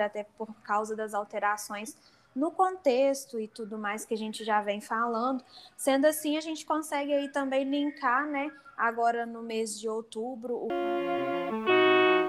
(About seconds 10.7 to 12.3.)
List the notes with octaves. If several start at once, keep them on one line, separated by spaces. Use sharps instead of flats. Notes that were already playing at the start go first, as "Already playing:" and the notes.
Already playing: C#4 F4
A3
F3
C3
F3
A3
C3 D#4 F#4
C3
F3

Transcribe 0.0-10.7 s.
até por causa das alterações no contexto e tudo mais que a gente já vem falando. Sendo assim, a gente consegue aí também linkar, né, agora no mês de outubro, o